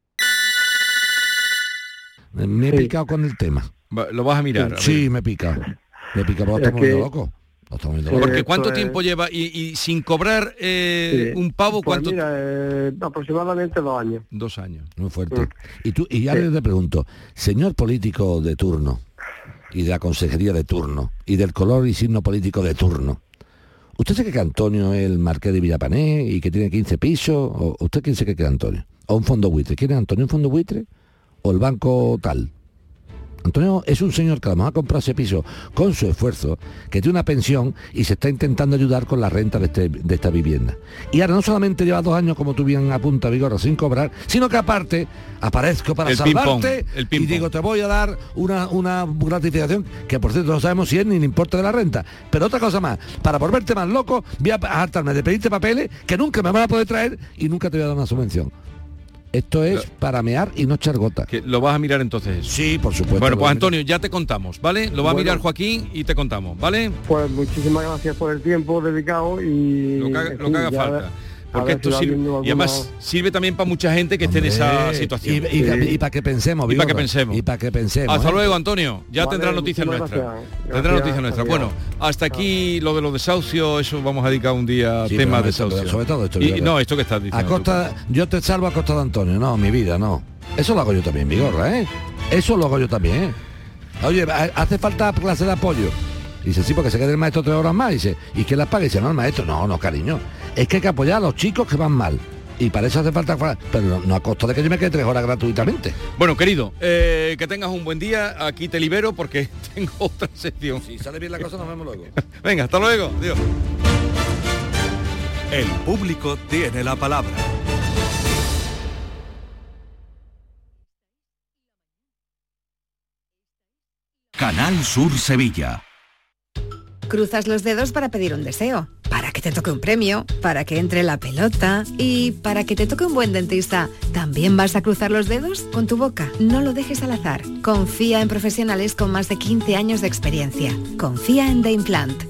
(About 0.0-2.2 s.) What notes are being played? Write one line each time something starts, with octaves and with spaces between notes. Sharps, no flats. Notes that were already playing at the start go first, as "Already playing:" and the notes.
F#6 A6 B6